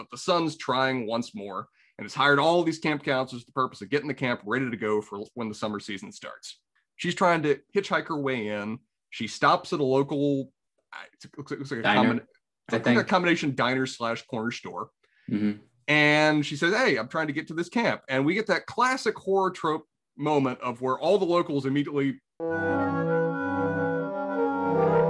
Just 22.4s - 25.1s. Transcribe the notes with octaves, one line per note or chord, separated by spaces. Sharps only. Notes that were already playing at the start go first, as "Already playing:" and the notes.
Already playing: E3
G2 B4
C#4
D#5
E3 C#5
C#4
B4
C#4
B4
G2
E3
C#4
G3
C#4
C#4 B4
A#4
G#4
G2 A#4
E3
G4
G3 G#4
A#4